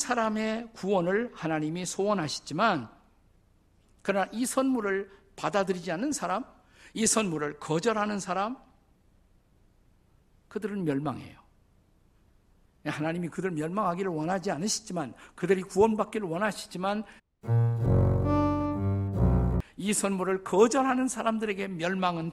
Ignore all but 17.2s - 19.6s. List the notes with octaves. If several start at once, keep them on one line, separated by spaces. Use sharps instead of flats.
A#2
F#1 A#2
D4
G2
B1 F2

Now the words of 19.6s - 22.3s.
이 선물을 거절하는 사람들에게 멸망은